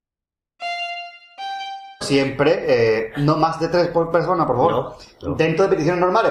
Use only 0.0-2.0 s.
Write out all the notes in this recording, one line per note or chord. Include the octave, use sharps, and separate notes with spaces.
F5
G5